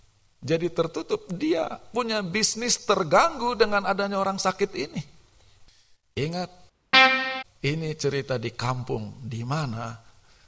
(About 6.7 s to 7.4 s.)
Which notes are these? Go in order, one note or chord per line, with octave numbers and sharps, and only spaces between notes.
C4